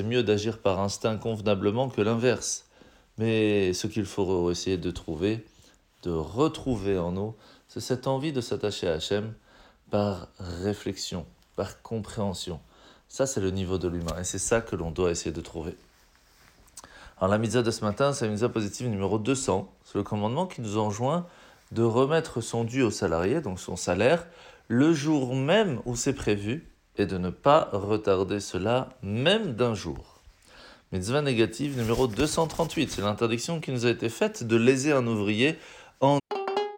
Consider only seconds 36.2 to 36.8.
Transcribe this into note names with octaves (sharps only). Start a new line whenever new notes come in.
G#4
G4
G4
G#4